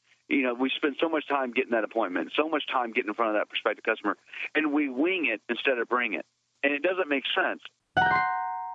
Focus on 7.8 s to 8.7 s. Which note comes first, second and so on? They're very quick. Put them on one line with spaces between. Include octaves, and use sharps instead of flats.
F#5 A#5 G6 C6 C7